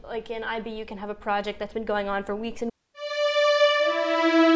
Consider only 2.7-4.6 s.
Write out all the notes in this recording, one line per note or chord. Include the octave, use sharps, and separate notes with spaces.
D5
E4